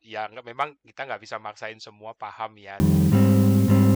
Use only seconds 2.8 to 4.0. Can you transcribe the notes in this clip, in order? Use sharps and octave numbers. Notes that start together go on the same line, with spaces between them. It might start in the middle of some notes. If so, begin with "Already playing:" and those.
Already playing: F2 D#3 G3
G#2 G3 C4
G#2 G3 C4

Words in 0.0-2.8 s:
ya memang kita nggak bisa maksain semua paham ya.